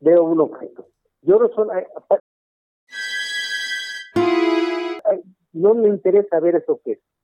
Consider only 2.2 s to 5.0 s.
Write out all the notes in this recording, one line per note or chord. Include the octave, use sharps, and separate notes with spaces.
G6 G#6 B6
E4 F4 G#4 F#5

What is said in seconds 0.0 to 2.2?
veo un objeto. Yo no, son,